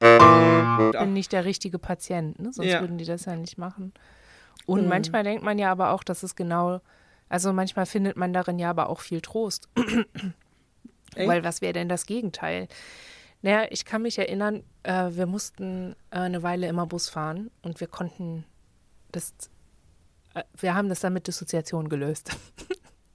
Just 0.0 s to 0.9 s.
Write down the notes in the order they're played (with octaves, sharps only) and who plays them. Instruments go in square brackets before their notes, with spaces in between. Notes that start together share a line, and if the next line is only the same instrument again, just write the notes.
[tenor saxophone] A#2
[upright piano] A#2 C6 D6 [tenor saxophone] E3
[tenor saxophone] A2